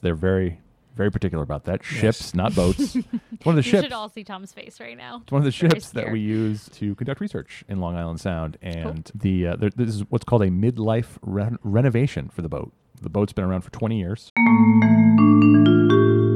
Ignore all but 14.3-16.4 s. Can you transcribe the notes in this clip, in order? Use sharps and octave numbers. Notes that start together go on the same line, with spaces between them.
A#3
A2 A3
E3 A3
A2 D4
D4
E3
F4
A2 G4